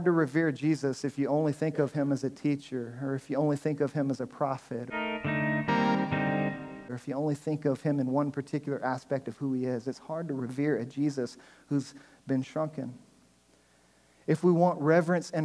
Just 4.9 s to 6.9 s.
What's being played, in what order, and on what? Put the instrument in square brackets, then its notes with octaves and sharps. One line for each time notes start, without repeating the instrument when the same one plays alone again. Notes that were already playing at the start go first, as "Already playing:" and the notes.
Already playing: [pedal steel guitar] A3 D#4 A#4
D3 A3 D#4
[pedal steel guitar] D#3 G3 C4 [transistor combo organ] A#3
[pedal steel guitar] D3 G3 C4 D#4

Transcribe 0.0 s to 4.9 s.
to revere Jesus if you only think of him as a teacher, or if you only think of him as a prophet,